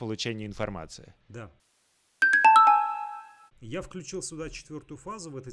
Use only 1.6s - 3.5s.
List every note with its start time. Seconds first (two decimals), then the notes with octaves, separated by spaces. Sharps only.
2.22 G6
2.33 G#6
2.45 A5
2.56 E6
2.67 G#5